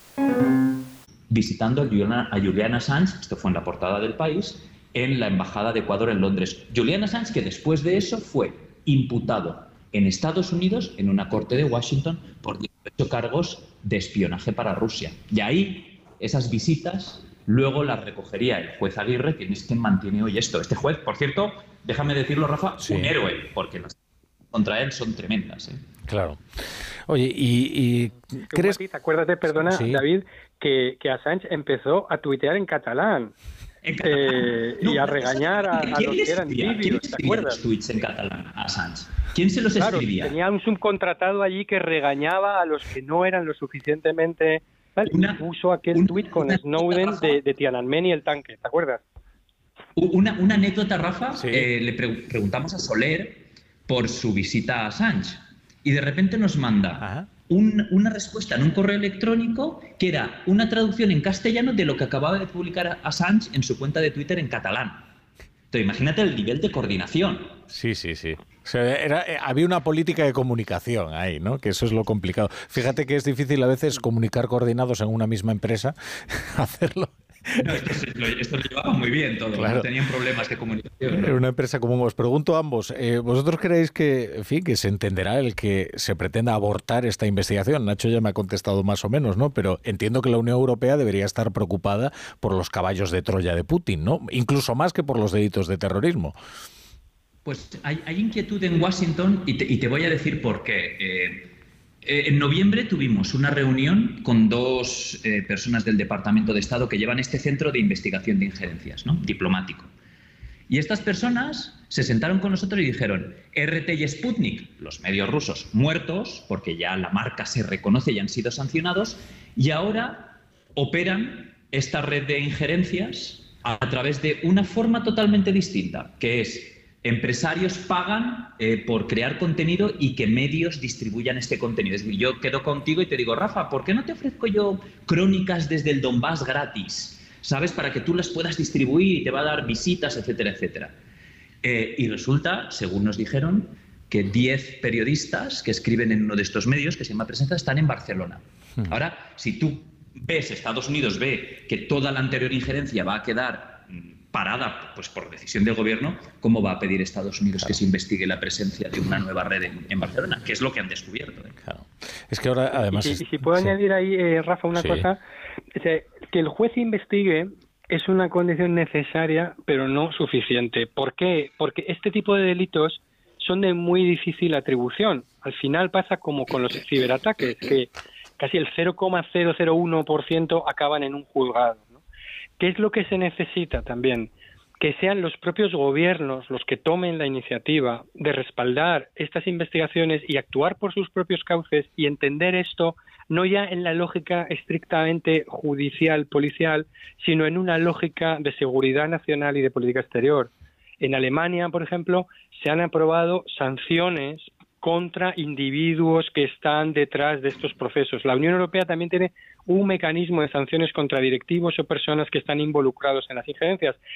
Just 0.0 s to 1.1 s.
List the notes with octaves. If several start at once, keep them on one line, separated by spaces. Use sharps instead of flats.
C#4
B3
C3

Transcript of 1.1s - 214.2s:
visitando a Juliana, Assange, esto fue en la portada del país, en la Embajada de Ecuador en Londres. Julian Assange, que después de eso fue imputado en Estados Unidos, en una corte de Washington, por 18 cargos de espionaje para Rusia. Y ahí, esas visitas, luego las recogería el juez Aguirre, quien es quien mantiene hoy esto. Este juez, por cierto, déjame decirlo, Rafa, un héroe, porque las contra él son tremendas. ¿eh? Claro. Oye, y, crees... acuérdate, perdona, David, que, que Assange empezó a tuitear en catalán. Eh, y a regañar a, los que eran libios, ¿te acuerdas? Los tweets en catalán a Assange? ¿Quién se los escribía? Tenía un subcontratado allí que regañaba a los que no eran lo suficientemente. Una, puso aquel tuit con Snowden de, de, Tiananmen y el tanque, ¿te acuerdas? Una, una anécdota, Rafa. Eh, le preguntamos a Soler por su visita a Assange. Y de repente nos manda una respuesta en un correo electrónico que era una traducción en castellano de lo que acababa de publicar Assange en su cuenta de Twitter en catalán. Entonces, imagínate el nivel de coordinación. Sí, sí, sí. O sea, era, eh, había una política de comunicación ahí, ¿no? Que eso es lo complicado. Fíjate que es difícil a veces comunicar coordinados en una misma empresa, hacerlo no, esto, lo llevaba muy bien todo, no tenían problemas de comunicación. Era una empresa común. Os pregunto a ambos, eh, ¿vosotros creéis que, en fin, que se entenderá el que se pretenda abortar esta investigación? Nacho ya me ha contestado más o menos, ¿no? Pero entiendo que la Unión Europea debería estar preocupada por los caballos de Troya de Putin, ¿no? Incluso más que por los delitos de terrorismo. Pues hay, inquietud en Washington y te, voy a decir por qué. Eh, eh, en noviembre tuvimos una reunión con dos eh, personas del Departamento de Estado que llevan este centro de investigación de injerencias, ¿no? diplomático. Y estas personas se sentaron con nosotros y dijeron, RT y Sputnik, los medios rusos, muertos, porque ya la marca se reconoce y han sido sancionados, y ahora operan esta red de injerencias a través de una forma totalmente distinta, que es empresarios pagan eh, por crear contenido y que medios distribuyan este contenido. Es decir, yo quedo contigo y te digo, Rafa, ¿por qué no te ofrezco yo crónicas desde el Donbass gratis? ¿Sabes? Para que tú las puedas distribuir y te va a dar visitas, etcétera, etcétera. Eh, y resulta, según nos dijeron, que 10 periodistas que escriben en uno de estos medios, que se llama Presencia, están en Barcelona. Hmm. Ahora, si tú ves, Estados Unidos ve que toda la anterior injerencia va a quedar mm, parada pues por decisión del gobierno, ¿cómo va a pedir Estados Unidos que se investigue la presencia de una nueva red en, Barcelona? Que es lo que han descubierto. ¿eh? Es que ahora, además. Y, si puedo añadir ahí, eh, Rafa, una cosa: que el juez investigue es una condición necesaria, pero no suficiente. ¿Por qué? Porque este tipo de delitos son de muy difícil atribución. Al final pasa como con los ciberataques, que casi el 0,001% acaban en un juzgado. ¿Qué es lo que se necesita también? Que sean los propios gobiernos los que tomen la iniciativa de respaldar estas investigaciones y actuar por sus propios cauces y entender esto no ya en la lógica estrictamente judicial, policial, sino en una lógica de seguridad nacional y de política exterior. En Alemania, por ejemplo, se han aprobado sanciones contra individuos que están detrás de estos procesos. La Unión Europea también tiene un mecanismo de sanciones contra directivos o personas que están involucrados en las injerencias.